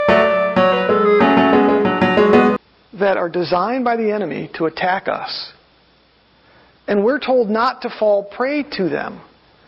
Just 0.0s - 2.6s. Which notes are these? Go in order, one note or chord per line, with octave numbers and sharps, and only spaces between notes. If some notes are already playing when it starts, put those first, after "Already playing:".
Already playing: D5
F#3 A3
F#3 C#5
B4
G#3 A4
G#4
F#3 A3 C#4
F#3 A3
G#3 B3
G#3
F#3 D4
F#3
G#3 F#4
G#3 B3